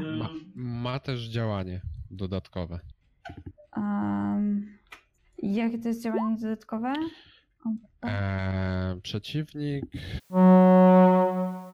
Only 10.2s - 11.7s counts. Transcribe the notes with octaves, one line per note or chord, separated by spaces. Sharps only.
F#3